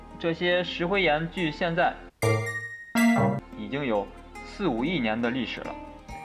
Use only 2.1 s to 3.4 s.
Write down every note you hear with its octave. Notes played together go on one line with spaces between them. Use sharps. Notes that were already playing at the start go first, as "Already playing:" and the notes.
A2 A#4 D6 C7
A#6
A#3 E5 F5 B6 C7
A#2 C#3 G3